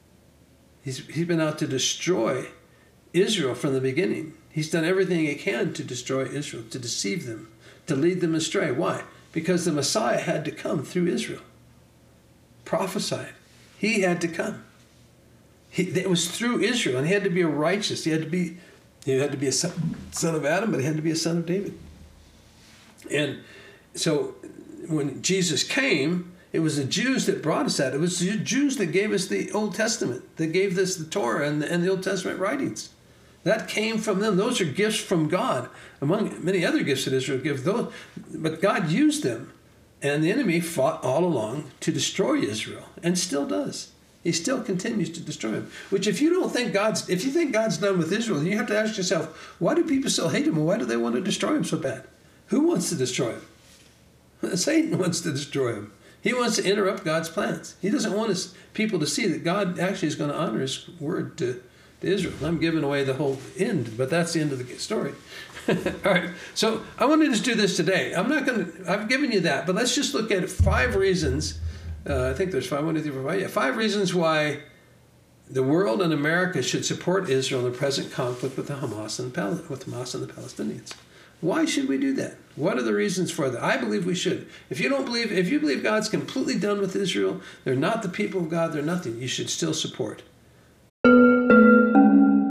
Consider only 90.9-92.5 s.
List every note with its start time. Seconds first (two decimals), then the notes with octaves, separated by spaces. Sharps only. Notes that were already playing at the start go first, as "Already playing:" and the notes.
91.04 B3 B4
91.50 A3 B4
91.95 G#3 C#4